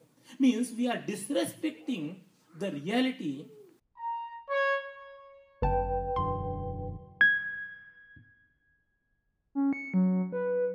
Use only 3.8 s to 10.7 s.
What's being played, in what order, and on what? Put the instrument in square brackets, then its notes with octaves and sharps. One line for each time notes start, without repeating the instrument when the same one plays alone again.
[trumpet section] A#5
C#5
[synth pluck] G1 A5 [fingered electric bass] F#2 [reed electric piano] B4 G5
[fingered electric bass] E1 F#2 D3 [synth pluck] C6
[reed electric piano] G#6
[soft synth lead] C#4
C#7
F#3
B4